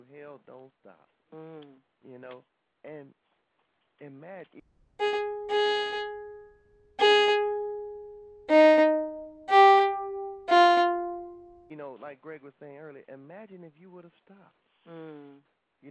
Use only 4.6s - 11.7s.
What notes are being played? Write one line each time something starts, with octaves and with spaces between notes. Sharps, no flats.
G#4
G#4
G#4
D#4
G4
F4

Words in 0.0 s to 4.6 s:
hell. Don't stop. Mm. You know, and imagine,